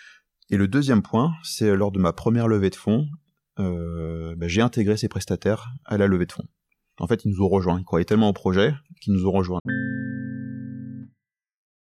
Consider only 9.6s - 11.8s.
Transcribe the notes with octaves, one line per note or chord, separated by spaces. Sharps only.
G#2 C3 A3 C4 G6 A6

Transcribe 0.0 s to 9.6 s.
Et le deuxième point, c'est lors de ma première levée de fonds, euh, bah, j'ai intégré ces prestataires à la levée de fonds. En fait, ils nous ont rejoints. Ils croyaient tellement au projet qu'ils nous ont rejoints.